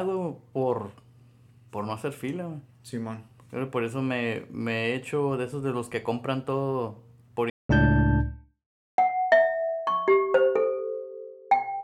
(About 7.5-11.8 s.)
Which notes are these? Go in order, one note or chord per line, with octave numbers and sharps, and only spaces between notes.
C#2 A2 D4 A5 G6
F#5
E5
C#6
G4
C5
A4
G5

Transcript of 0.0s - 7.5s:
hago por... Por no hacer fila, güey. Simón. Pero por eso me, me he hecho de esos de los que compran todo por